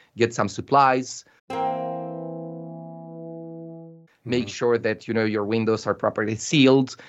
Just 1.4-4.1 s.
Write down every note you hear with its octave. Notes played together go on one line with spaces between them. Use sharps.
E3 A#3 C4